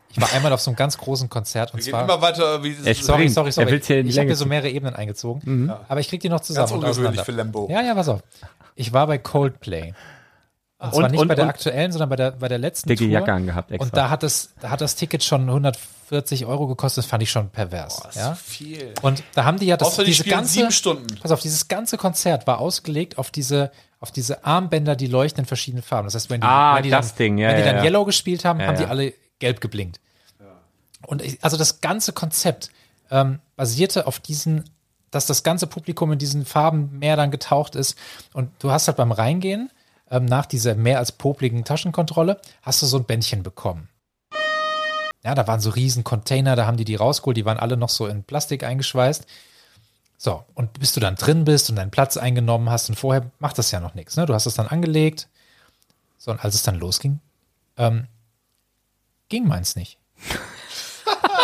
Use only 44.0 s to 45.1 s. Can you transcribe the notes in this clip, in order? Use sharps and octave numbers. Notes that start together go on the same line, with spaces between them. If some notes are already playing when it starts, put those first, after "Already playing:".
D#5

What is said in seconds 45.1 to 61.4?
Ja, da waren so riesen Container, da haben die die rausgeholt, die waren alle noch so in Plastik eingeschweißt. So, und bis du dann drin bist und deinen Platz eingenommen hast und vorher macht das ja noch nichts. Ne? Du hast es dann angelegt. So, und als es dann losging, ähm, ging meins nicht.